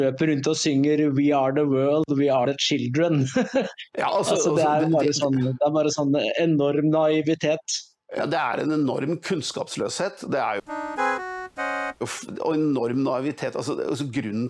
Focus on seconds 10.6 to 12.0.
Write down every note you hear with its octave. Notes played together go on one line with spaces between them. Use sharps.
D4 D#4
C4 G#4 B4 G#5
F#4
C#4 C5 D#5 F#5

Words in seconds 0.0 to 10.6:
løper rundt og synger 'We are the world, we are the children'. Ja, altså, altså, det, er bare sånn, det er bare sånn enorm naivitet. Ja, Det er en enorm kunnskapsløshet det er